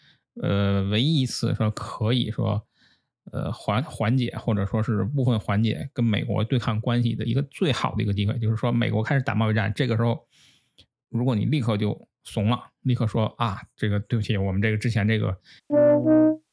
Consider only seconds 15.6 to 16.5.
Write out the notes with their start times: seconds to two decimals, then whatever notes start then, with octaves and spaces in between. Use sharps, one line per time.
15.72 B2 D4
16.05 D#4